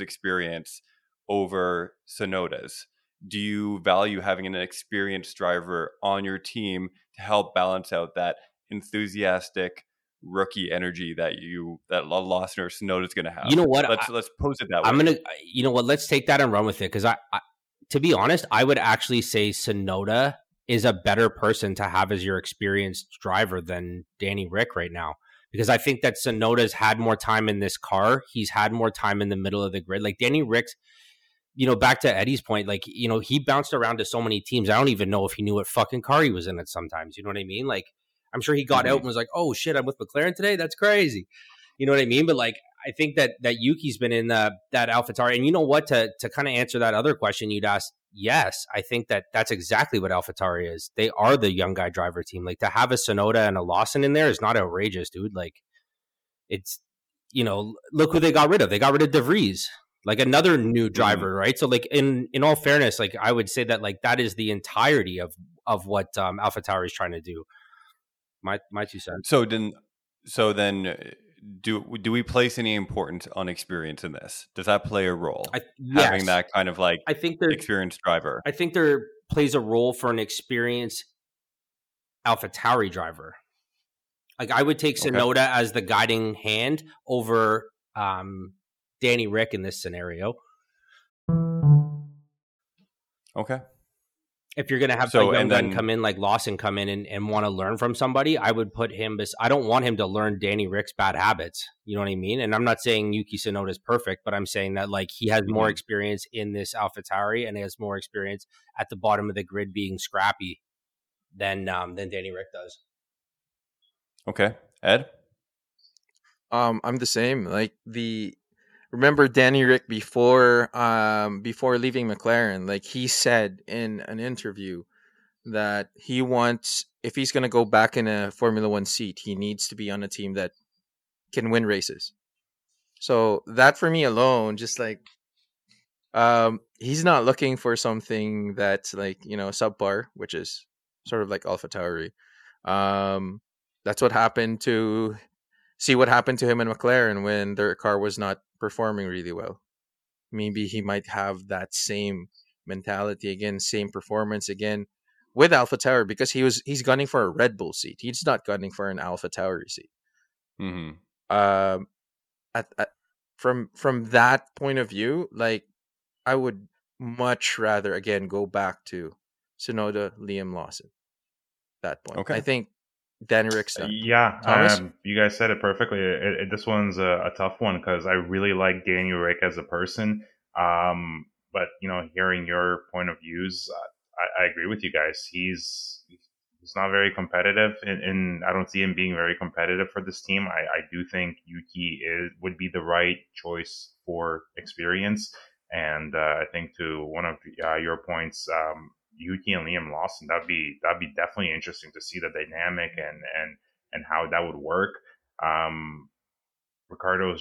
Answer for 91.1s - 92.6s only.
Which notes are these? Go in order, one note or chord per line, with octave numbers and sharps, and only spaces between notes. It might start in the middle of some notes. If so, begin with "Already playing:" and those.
E3
D3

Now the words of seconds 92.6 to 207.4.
Okay. If you're going to have So, a young gun then- come in like Lawson come in and, and want to learn from somebody, I would put him. Bes- I don't want him to learn Danny Rick's bad habits. You know what I mean? And I'm not saying Yuki Tsunoda is perfect, but I'm saying that like he has more Mhm. experience in this Alpha Tauri and he has more experience at the bottom of the grid being scrappy than um, than Danny Rick does. Okay. Ed. Um, I'm the same. Like the remember Danny Rick before um before leaving McLaren, like he said in an interview that he wants if he's gonna go back in a Formula One seat, he needs to be on a team that can win races. So that for me alone, just like um he's not looking for something that's like, you know, subpar, which is sort of like Alpha Tauri. Um that's what happened to see what happened to him in McLaren when their car was not performing really well. Maybe he might have that same mentality again, same performance again with AlphaTauri because he was he's gunning for a Red Bull seat. He's not gunning for an AlphaTauri seat. hmm Um, at, at from from that point of view, like I would much rather again go back to Tsunoda, Liam Lawson. That point, Okay. I think Danny Rick's done. Yeah, um, you guys said it perfectly. It, it, this one's a, a tough one because I really like Daniel Rick as a person. Um, but you know, hearing your point of views, uh, I, I agree with you guys. He's he's not very competitive, and, and I don't see him being very competitive for this team. I, I do think Yuki is would be the right choice for experience, and uh, I think to one of uh, your points, um, Yuki and Liam Lawson, that'd be that'd be definitely interesting to see the dynamic and and and how that would work. Um, Ricciardo is